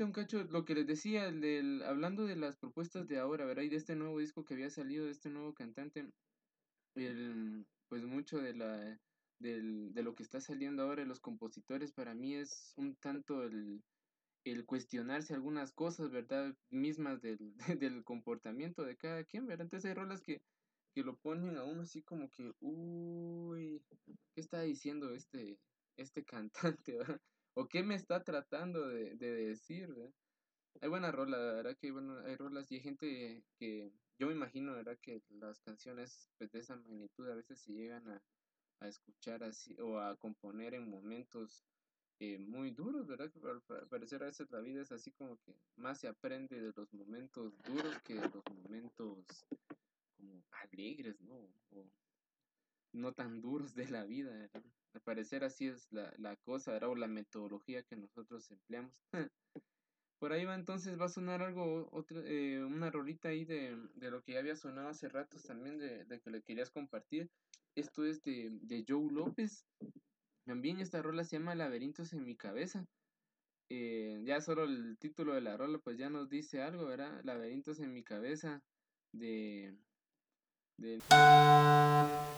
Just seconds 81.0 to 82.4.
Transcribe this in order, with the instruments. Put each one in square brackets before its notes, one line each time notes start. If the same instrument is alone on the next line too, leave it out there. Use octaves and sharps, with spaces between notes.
[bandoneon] D3 [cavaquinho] F#5